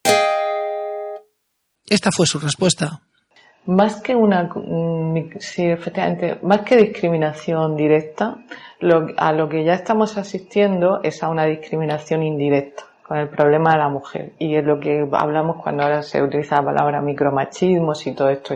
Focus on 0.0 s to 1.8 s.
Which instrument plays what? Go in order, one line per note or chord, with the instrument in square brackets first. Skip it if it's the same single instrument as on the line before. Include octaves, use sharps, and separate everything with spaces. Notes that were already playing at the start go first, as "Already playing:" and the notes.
[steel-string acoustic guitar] G#4 D#5 F5 G5